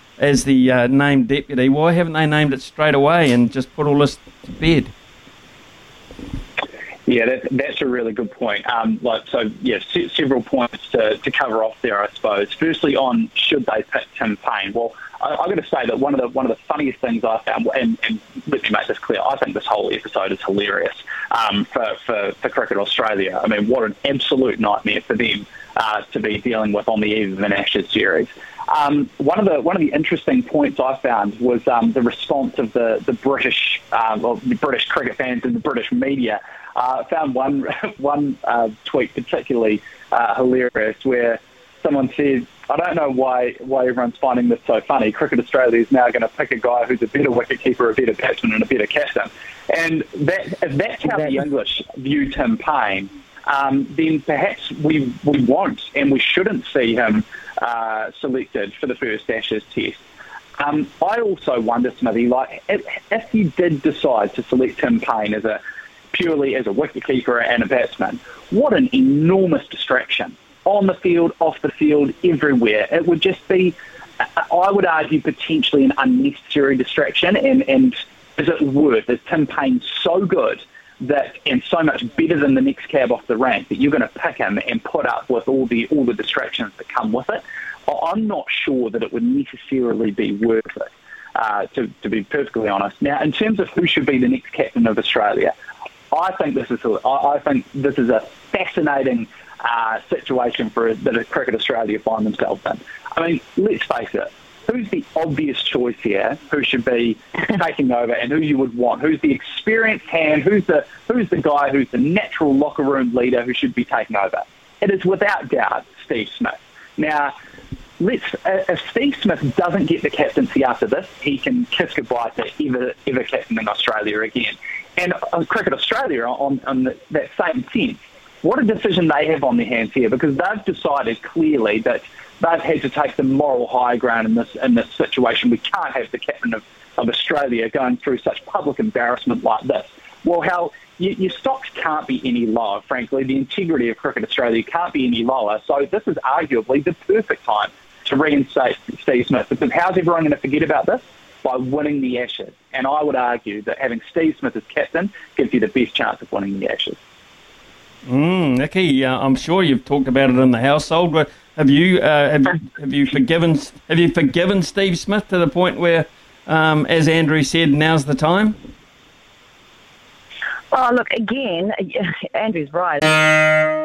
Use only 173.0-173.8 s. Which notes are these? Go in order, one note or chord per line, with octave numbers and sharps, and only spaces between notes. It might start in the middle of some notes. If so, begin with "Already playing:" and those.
D#3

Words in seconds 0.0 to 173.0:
as the uh, named deputy, why haven't they named it straight away and just put all this to bed? Yeah, that, that's a really good point. Um, like, so, yeah, several points to, to cover off there, I suppose. Firstly, on should they pick Tim Paine? Well, I, have got to say that one of the one of the funniest things I found, and, and let me make this clear, I think this whole episode is hilarious um, for, for, for Cricket Australia. I mean, what an absolute nightmare for them uh, to be dealing with on the eve of an Ashes series. Um, one of the one of the interesting points I found was um, the response of the the British uh, well, the British cricket fans and the British media. Uh, found one one uh, tweet particularly uh, hilarious where someone said, I don't know why why everyone's finding this so funny. Cricket Australia is now going to pick a guy who's a better wicketkeeper, a better batsman, and a better captain. And that, if that's how the English view Tim Paine, um, then perhaps we we won't and we shouldn't see him uh, selected for the first Ashes Test. Um, I also wonder, Smithy, like if, if you did decide to select Tim Paine as a purely as a wicketkeeper and a batsman, what an enormous distraction on the field, off the field, everywhere. It would just be, I would argue, potentially an unnecessary distraction. And, and is it worth? Is Tim Paine so good that and so much better than the next cab off the rank that you're going to pick him and put up with all the all the distractions that come with it? I'm not sure that it would necessarily be worth it. Uh, to, to be perfectly honest. Now, in terms of who should be the next captain of Australia, I think this is a, I think this is a fascinating uh, situation for that Cricket Australia find themselves in. I mean, let's face it. Who's the obvious choice here? Who should be taking over, and who you would want? Who's the experienced hand? Who's the who's the guy who's the natural locker room leader who should be taking over? It is without doubt Steve Smith. Now, let's uh, if Steve Smith doesn't get the captaincy after this, he can kiss goodbye to ever ever captaining Australia again. And uh, Cricket Australia, on, on the, that same sense, what a decision they have on their hands here because they've decided clearly that they've had to take the moral high ground in this in this situation. We can't have the captain of, of Australia going through such public embarrassment like this. Well, how you, your stocks can't be any lower, frankly. The integrity of Cricket Australia can't be any lower. So this is arguably the perfect time to reinstate Steve Smith because how's everyone going to forget about this? By winning the Ashes. And I would argue that having Steve Smith as captain gives you the best chance of winning the Ashes. Mm, Nikki, uh, I'm sure you've talked about it in the household. But have you uh, have, you, have you forgiven have you forgiven Steve Smith to the point where, um, as Andrew said, now's the time? Oh, look, again, Andrew's right.